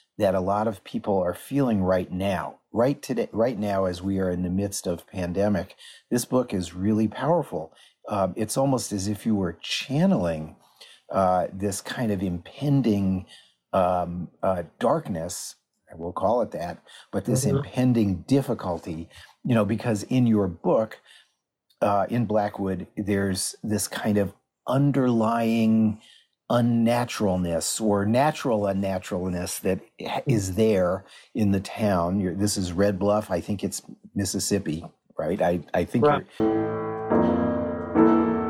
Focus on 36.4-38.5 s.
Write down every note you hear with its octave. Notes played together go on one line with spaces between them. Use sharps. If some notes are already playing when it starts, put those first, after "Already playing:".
Already playing: A1 A2 E3 A3
G1 F2 E3 A#3 F4
E2 E3 A#3 E4 A4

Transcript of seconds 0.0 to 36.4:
that a lot of people are feeling right now. Right today, right now, as we are in the midst of pandemic, this book is really powerful. Uh, it's almost as if you were channeling uh, this kind of impending um, uh, darkness, I will call it that, but this mm-hmm. impending difficulty, you know, because in your book, uh, in Blackwood, there's this kind of underlying unnaturalness or natural unnaturalness that is there in the town. You're, this is Red Bluff. I think it's Mississippi, right? I, I think, right.